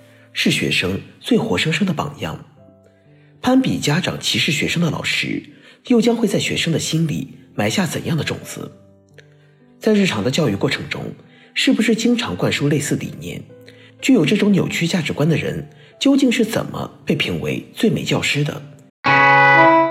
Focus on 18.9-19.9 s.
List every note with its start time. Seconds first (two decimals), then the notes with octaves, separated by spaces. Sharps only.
19.06 C#3 C#4 B4
19.55 E4